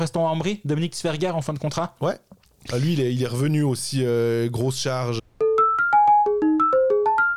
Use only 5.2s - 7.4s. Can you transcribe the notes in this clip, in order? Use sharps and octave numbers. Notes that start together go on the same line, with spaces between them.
A4
E6
F6
G#5
G#5
G#4
D#4
E6
C5
G#4
A5
F6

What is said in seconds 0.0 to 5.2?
Restons à Ambry. Dominique Sverger en fin de contrat. Ah, lui, il est, il est revenu aussi, euh, grosse charge.